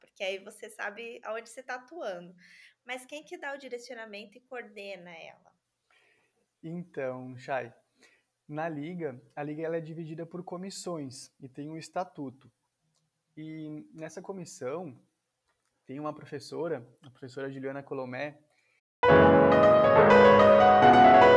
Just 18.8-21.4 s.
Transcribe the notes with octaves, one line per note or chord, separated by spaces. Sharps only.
B4
F#1 F#2 E3 G#3 C#5
D#5
D#5
C#5
G#1 G#2 D#3 G#3 A4
B4
C#5
D#5
F#5
C#2 B2 G#3 F#5
F#5
E5
C#5
B4